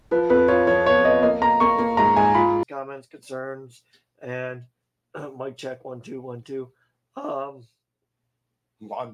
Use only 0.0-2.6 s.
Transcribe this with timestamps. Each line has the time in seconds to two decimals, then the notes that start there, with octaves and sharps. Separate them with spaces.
0.11 F3 B4
0.30 F2 B4
0.48 F4 C#5
0.67 F3 C#5
0.86 B3 C#5
1.05 B3 D#5
1.23 A#3 D#5
1.42 A#3 A#5
1.60 A#3 C#6
1.78 A#3
1.97 G#2 A#5
2.16 G#2 G#5
2.34 F4 B5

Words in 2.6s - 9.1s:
comments, concerns, and mic check one two one two. Um, Lawn